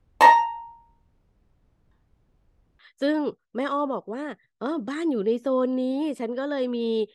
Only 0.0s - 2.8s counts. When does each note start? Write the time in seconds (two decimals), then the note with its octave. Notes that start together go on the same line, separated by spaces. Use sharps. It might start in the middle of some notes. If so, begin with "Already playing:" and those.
0.21 A5 A#5